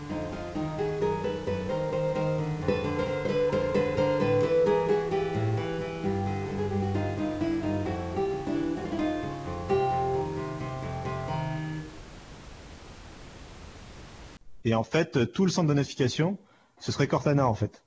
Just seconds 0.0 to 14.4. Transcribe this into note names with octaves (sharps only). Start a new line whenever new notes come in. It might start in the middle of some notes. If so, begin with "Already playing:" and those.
Already playing: D3
F2 D#4 F4
D3 D#4 F4
D#3 D#4 F4
D#3 F#4 G#4
F#2 G#4 A#4
D#3 A4 B4
F#2 A4 B4
D#3 A#4 C5
D#3 A#4 C5
D#3 A#4 C5
D3
F2
A4 B4
D3
A#4 C5
D3
C5
D3 A4 B4
F2 A#4 C5
D3 A4 B4
D3 A#4 C5
A2 A4 B4
E3 A4 B4
E3 G#4 A#4
E3 F#4 G#4
E3 F4 G4
A2
E3
E3
G2 F4 G4
D3
G2 A4
G#4
G2 G4
F#4
D3 D#4 F4
G2 D#4 F4
D3 D4 E4
G2 D#4 F4
F2 E4 F#4
E3
F4 G4
C#3
D4 E4
E3
F2 F#4
F4
E4
F2 D#4 F4
C#3
F2
C3 F4 G4
F2
D#3
C3
C3
F2
C3
D#3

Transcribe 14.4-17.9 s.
Et en fait tout le centre de notification, ce serait Cortana en fait.